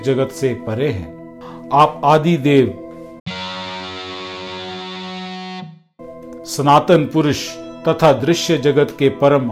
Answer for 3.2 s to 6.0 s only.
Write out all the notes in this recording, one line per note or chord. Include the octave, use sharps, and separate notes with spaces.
F#3 A#4